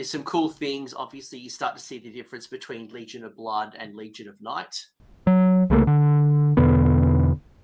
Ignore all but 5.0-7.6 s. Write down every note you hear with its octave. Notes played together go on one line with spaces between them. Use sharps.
F#3
C2 C#3 A3 A#3
D3
E2 B2 D3 B3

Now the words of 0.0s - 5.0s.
There's some cool things. Obviously, you start to see the difference between Legion of Blood and Legion of Night.